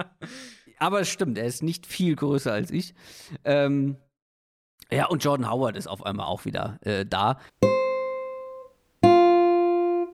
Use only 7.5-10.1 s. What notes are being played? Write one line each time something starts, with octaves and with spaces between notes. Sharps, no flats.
C5
F4